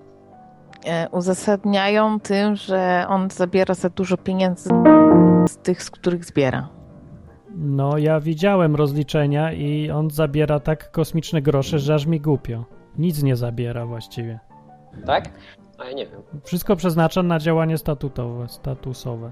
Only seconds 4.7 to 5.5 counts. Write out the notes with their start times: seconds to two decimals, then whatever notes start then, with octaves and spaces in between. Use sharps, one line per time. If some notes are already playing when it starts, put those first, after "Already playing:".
Already playing: F3 A#3
4.85 D#4
5.11 F3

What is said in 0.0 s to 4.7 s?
E, uzasadniają tym, że on zabiera za dużo pieniędzy